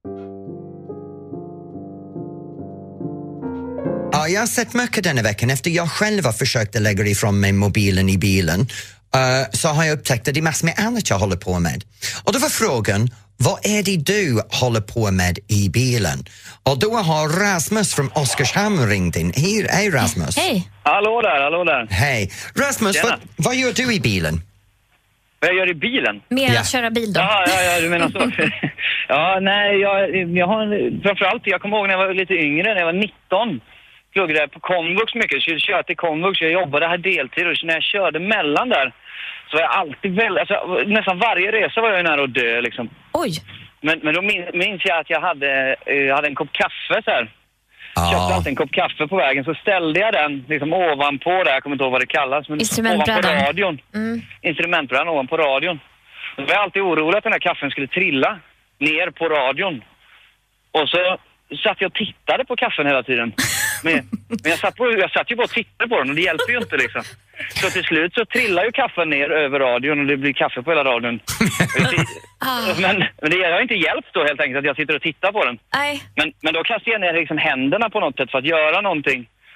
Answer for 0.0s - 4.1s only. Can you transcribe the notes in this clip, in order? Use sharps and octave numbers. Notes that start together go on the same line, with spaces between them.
G2 G4
D3 F3
G2 G#4
D3 F3
G2
D3 F3
G2
D3 F3
F2 A#4
B4
C#5
D3 F3 G#3 C5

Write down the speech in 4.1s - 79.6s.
Ja, jag har sett mycket denna veckan. Efter jag själv har försökt att lägga ifrån mig mobilen i bilen eh, så har jag upptäckt att det är massor med annat jag håller på med. Och då var frågan, vad är det du håller på med i bilen? Och då har Rasmus från Oskarshamn ringt in. Hej, hej Rasmus! Hej! Hallå där, hallå där. Hej! Rasmus, vad, vad gör du i bilen? Vad jag gör i bilen? Mer Ja. att köra bil då? Ja, ja, ja, du menar så. ja, nej, jag, jag har en- framförallt, jag kommer ihåg när jag var lite yngre, när jag var 19. Pluggade jag på komvux mycket, så jag körde till komvux, jag jobbade här deltid och när jag körde mellan där så var jag alltid väldigt, alltså, nästan varje resa var jag nära att dö liksom. Oj! Men, men då min, minns jag att jag hade, eh, jag hade en kopp kaffe så här. Köpte Ja, alltid en kopp kaffe på vägen, så ställde jag den liksom ovanpå där, jag kommer inte ihåg vad det kallas, men ovanpå radion. Mm. Instrumentbrädan ovanpå radion. Då var jag alltid orolig att den här kaffen skulle trilla ner på radion. Och så satt jag och tittade på kaffen hela tiden. Men, men jag, satt på, jag satt ju bara och tittade på den och det hjälper ju inte liksom. Så till slut så trillar ju kaffen ner över radion och det blir kaffe på hela radion. Men, men det har inte hjälpt då helt enkelt att jag sitter och tittar på den. Nej. Men, men då kastar jag ner liksom händerna på något sätt för att göra någonting.